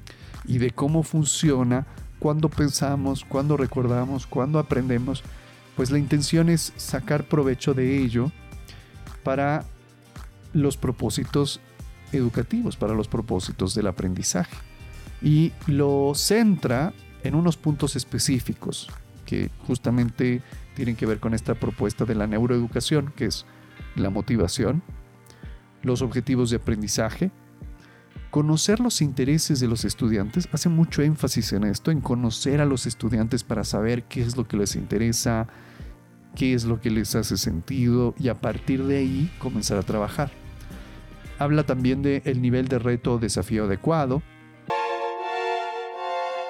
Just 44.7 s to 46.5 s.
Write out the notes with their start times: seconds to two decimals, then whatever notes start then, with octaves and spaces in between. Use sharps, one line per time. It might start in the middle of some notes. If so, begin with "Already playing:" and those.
Already playing: F4 A#4 C#5 A5
45.18 F#4 A#4 F5 A5
45.94 F#4 C5 F5 A5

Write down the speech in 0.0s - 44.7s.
y de cómo funciona cuando pensamos, cuando recordamos, cuando aprendemos, pues la intención es sacar provecho de ello para los propósitos educativos, para los propósitos del aprendizaje. Y lo centra en unos puntos específicos que justamente tienen que ver con esta propuesta de la neuroeducación, que es la motivación, los objetivos de aprendizaje, conocer los intereses de los estudiantes, hace mucho énfasis en esto, en conocer a los estudiantes para saber qué es lo que les interesa, qué es lo que les hace sentido y a partir de ahí comenzar a trabajar. Habla también del el nivel de reto o desafío adecuado,